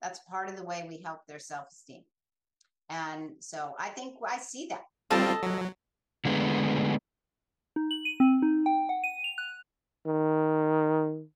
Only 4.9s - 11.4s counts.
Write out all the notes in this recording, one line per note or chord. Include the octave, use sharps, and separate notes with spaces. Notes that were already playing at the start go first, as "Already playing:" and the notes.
G3 C4 F4 A4 D#5
F#3
D3 G#3 A3 B3
D#4
F#7
D#7
C4
D#4
G5
F#5
D#7
F7
F#6
D#3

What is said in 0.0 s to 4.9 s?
That's part of the way we help their self esteem. And so I think I see that.